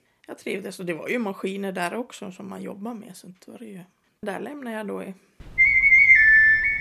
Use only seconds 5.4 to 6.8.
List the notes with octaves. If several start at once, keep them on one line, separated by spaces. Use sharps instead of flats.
C7
C#7
C7
C#7
C7
C#7
C7
A6
C#7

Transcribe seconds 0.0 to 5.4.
jag trivdes. Och det var ju maskiner där också som man jobbar med. Så det var det ju. Där lämnade jag då i